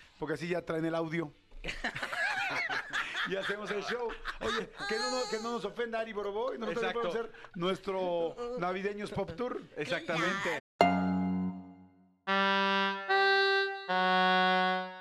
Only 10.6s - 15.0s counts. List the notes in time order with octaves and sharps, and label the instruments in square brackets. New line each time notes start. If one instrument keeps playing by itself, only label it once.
[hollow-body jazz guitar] F#2 [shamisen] F5
[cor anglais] G3
G4
F#3